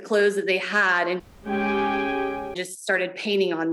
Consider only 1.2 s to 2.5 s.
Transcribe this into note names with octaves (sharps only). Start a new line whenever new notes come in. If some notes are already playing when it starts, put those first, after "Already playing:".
G#3 C#4 G4 G5 G#5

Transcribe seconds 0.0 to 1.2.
clothes that they had and